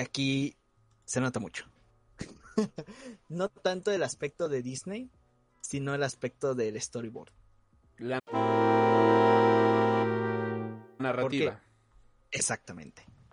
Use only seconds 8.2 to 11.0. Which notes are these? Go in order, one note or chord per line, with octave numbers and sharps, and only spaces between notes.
A2 C4 E4 F#4 G4 A#4